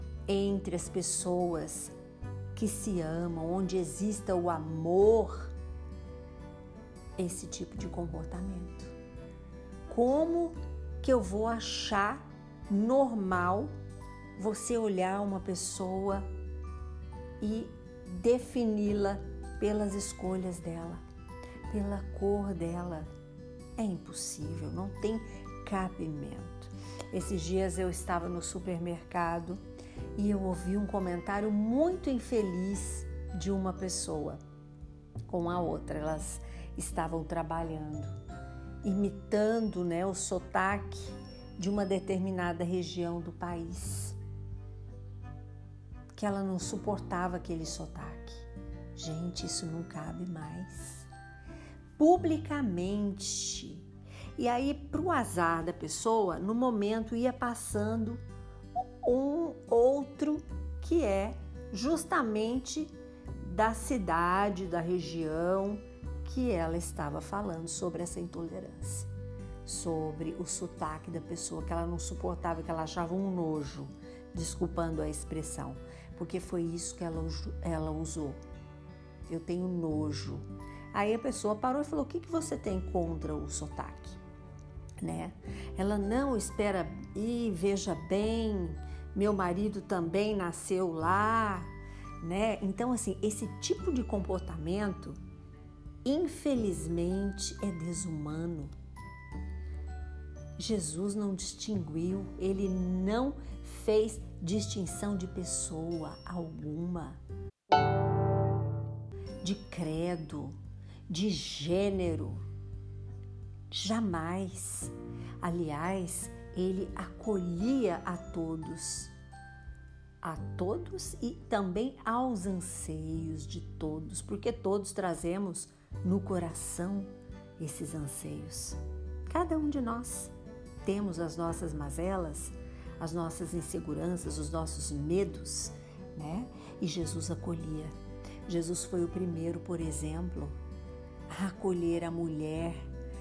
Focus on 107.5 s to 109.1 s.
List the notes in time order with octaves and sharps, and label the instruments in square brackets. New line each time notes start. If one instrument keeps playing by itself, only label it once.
[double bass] E2 D3 [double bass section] A2 [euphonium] G3 [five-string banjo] A4 F#5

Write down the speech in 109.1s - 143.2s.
de credo, de gênero. Jamais. Aliás, ele acolhia a todos, a todos e também aos anseios de todos, porque todos trazemos no coração esses anseios. Cada um de nós temos as nossas mazelas, as nossas inseguranças, os nossos medos, né? E Jesus acolhia. Jesus foi o primeiro, por exemplo, a acolher a mulher,